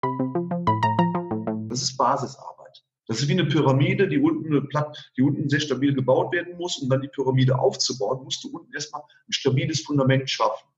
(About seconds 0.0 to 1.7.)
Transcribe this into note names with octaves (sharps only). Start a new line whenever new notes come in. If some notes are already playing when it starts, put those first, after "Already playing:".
C3 B5
C3
F3
F3
A2 B5
A2 A#5
F3 A#5
F3
A2
A2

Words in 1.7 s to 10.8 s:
Das ist Basisarbeit. Das ist wie eine Pyramide, die unten, platt, die unten sehr stabil gebaut werden muss, um dann die Pyramide aufzubauen, musst du unten erstmal ein stabiles Fundament schaffen.